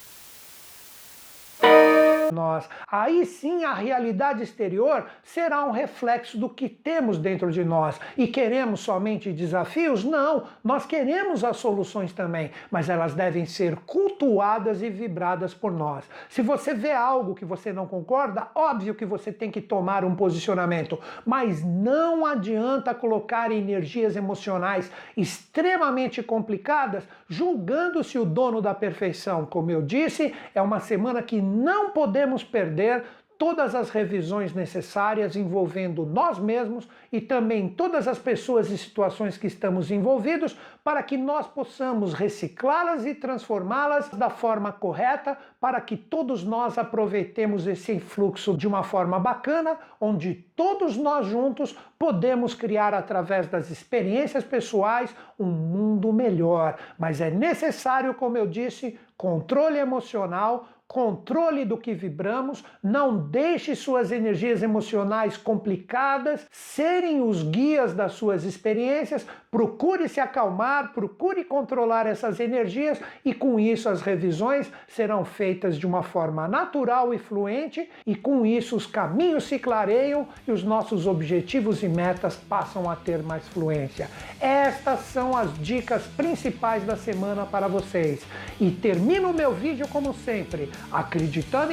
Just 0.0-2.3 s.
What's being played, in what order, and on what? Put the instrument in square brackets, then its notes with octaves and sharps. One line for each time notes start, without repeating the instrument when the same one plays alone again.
[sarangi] D#4 [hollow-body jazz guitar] A#4 F#5 B5 [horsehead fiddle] D5 D#5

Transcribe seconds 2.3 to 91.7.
nós aí sim a realidade exterior será um reflexo do que temos dentro de nós. E queremos somente desafios? Não, nós queremos as soluções também, mas elas devem ser cultuadas e vibradas por nós. Se você vê algo que você não concorda, óbvio que você tem que tomar um posicionamento, mas não adianta colocar energias emocionais extremamente complicadas julgando-se o dono da perfeição. Como eu disse, é uma semana que não podemos perder todas as revisões necessárias envolvendo nós mesmos e também todas as pessoas e situações que estamos envolvidos para que nós possamos reciclá-las e transformá-las da forma correta para que todos nós aproveitemos esse fluxo de uma forma bacana, onde todos nós juntos podemos criar através das experiências pessoais um mundo melhor. Mas é necessário, como eu disse, controle emocional, controle do que vibramos, não deixe suas energias emocionais complicadas serem os guias das suas experiências, procure se acalmar, procure controlar essas energias e com isso as revisões serão feitas de uma forma natural e fluente e com isso os caminhos se clareiam e os nossos objetivos e metas passam a ter mais fluência. Estas são as dicas principais da semana para vocês. E termino o meu vídeo como sempre acreditando